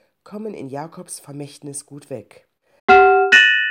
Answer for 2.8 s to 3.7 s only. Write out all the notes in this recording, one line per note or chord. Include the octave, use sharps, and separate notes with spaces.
G4 F#5 F6 E7
F#6 A6 A#6 D#7 E7 F#7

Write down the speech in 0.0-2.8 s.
kommen in Jakobs Vermächtnis gut weg.